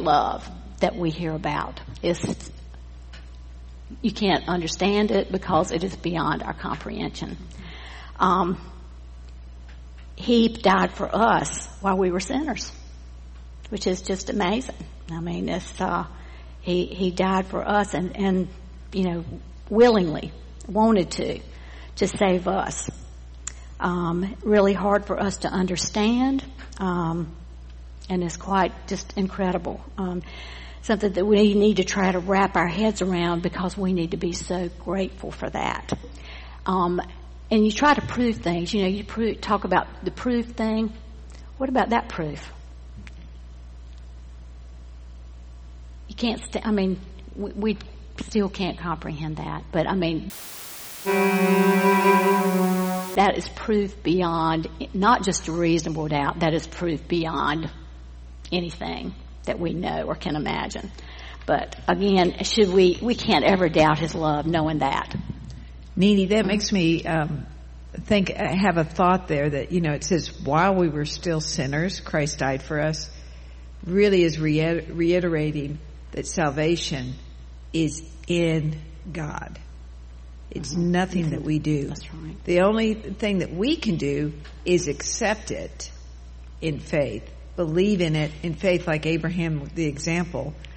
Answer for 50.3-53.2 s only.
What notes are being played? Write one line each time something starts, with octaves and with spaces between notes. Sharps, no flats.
F#3 G3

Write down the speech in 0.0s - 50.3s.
love that we hear about. It's, you can't understand it because it is beyond our comprehension. Um, he died for us while we were sinners, which is just amazing. I mean, it's, uh, he, he died for us and, and, you know, willingly wanted to, to save us um, really hard for us to understand, um, and it's quite just incredible. Um, something that we need to try to wrap our heads around because we need to be so grateful for that. Um, and you try to prove things. You know, you prove, talk about the proof thing. What about that proof? You can't. St- I mean, we, we still can't comprehend that. But I mean,